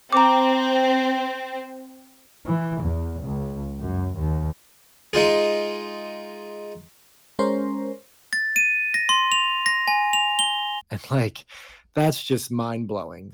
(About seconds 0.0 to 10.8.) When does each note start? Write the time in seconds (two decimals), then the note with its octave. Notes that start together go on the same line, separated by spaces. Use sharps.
0.13 C4 A#5 D6
2.47 E3
2.82 E2
3.22 C#2
3.82 F#2
4.18 D#2
5.13 G#3 D#4 F4 G#4
7.39 G#3 C#4 A#4 C5
8.33 A6
8.56 D#7
8.94 A#6
9.09 C6
9.32 F7
9.66 A#6
9.88 G#5
10.13 F7
10.39 G7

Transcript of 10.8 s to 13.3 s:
And like, that's just mind blowing.